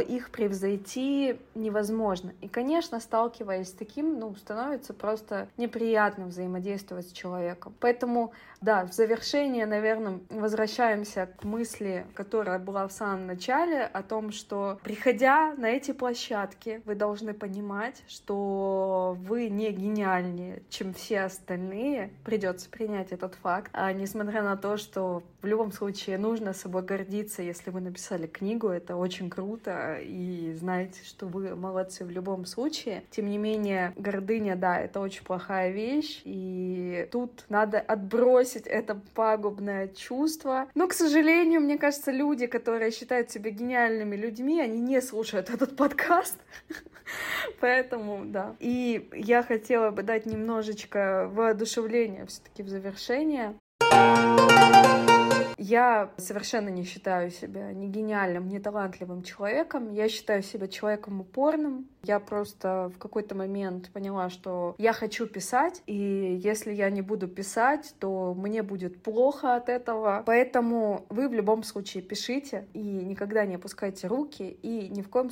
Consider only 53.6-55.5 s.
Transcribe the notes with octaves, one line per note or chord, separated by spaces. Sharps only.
A#4
A#2 A#3 G4
A#4
C5
A#4
G4
A#4
G4
C5
A#4
C5